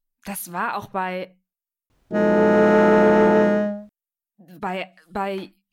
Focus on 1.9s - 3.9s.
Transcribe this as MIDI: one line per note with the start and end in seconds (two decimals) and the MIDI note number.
2.13 3.66 35
2.13 3.66 53
2.13 3.83 56
2.13 3.66 69